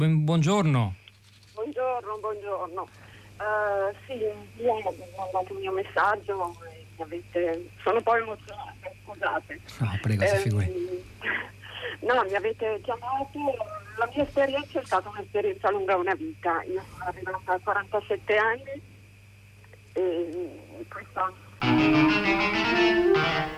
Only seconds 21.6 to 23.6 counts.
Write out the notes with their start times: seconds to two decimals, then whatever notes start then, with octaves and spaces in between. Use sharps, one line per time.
21.63 B2 D#4
21.79 C#3
21.94 D3
22.10 G#3
22.25 G3 E4
22.40 G#3
22.55 A3 E4
22.65 A#3
22.70 F4
22.75 A3
22.85 F4
22.96 F4
23.06 G4
23.16 D#3
23.24 E3
23.31 D#3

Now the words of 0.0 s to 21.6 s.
ben, buongiorno. Buongiorno, buongiorno. Uh, sì, io ho mandato il mio messaggio e avete... sono poi emozionata, scusate. No, prego, si figuri. No, mi avete chiamato, la mia esperienza è stata un'esperienza lunga una vita. Io sono arrivata a 47 anni e questa,